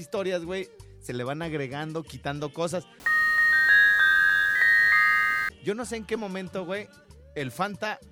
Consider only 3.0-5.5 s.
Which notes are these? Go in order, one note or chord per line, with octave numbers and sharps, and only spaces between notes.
D#6 A#6
A#6
G6
G#6
D#6 G6
G#6
G6
B6
A#6
D#6 C7